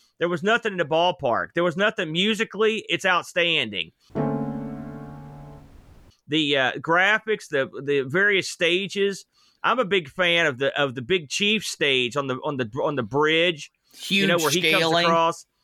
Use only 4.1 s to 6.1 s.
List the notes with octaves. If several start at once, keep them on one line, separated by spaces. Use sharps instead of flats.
D3 A3 A#3 C4 C#4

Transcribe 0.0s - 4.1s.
There was nothing in the ballpark. There was nothing musically. It's outstanding.